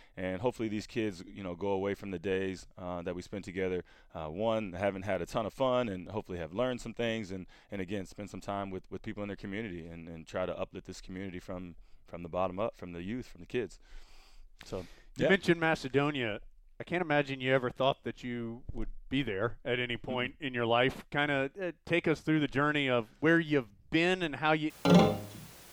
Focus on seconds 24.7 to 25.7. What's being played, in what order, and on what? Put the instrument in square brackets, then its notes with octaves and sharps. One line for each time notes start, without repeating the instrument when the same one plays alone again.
[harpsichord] C#3
F3
G3
G#2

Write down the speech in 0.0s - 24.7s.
And hopefully, these kids, you know, go away from the days uh, that we spent together. Uh, one, having had a ton of fun, and hopefully have learned some things, and and again, spend some time with with people in their community, and and try to uplift this community from from the bottom up, from the youth, from the kids. So You yeah. mentioned Macedonia. I can't imagine you ever thought that you would be there at any Mm-hmm. point in your life. Kind of uh, take us through the journey of where you've been and how you